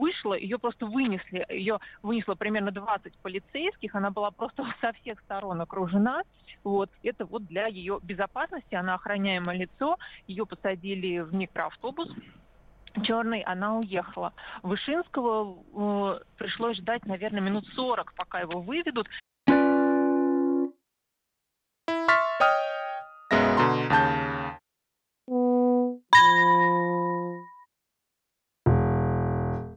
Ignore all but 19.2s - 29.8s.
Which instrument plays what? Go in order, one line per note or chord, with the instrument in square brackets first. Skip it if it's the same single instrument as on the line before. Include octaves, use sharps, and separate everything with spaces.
[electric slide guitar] C#4 F4 B4 D5
[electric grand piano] E4
E5 C6 C#6 F6 A6 B6
C#5 D#5 G5 D#6 F6
B1 F#2 G#3 B3 E5 A#6
B2 D3 A#5 C6
D#2 C#3 A5 G6
[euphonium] B3
[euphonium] F3 [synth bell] B5 A#6
[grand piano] E1